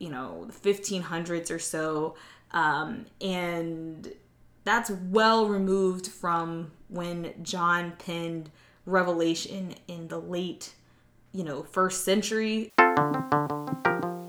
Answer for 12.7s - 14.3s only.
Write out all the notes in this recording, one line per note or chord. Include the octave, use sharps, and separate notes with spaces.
C4 F4 A4
D3
C4
D3
D3
C4
F3 G4 A#4
F3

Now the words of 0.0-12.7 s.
you know, the 1500s or so. Um, and that's well removed from when John penned Revelation in the late, you know, first century.